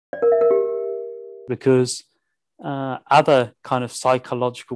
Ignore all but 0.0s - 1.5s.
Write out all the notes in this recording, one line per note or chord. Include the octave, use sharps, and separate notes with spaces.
D5
A#4
E5
A#4
G4